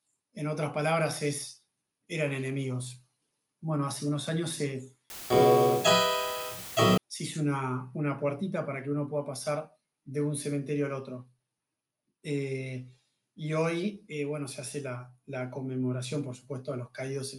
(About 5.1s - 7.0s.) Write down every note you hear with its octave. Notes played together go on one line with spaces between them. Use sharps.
C#2 B2
G4 B4 D#5 E5 G#5
B1 D#3 D#5 E5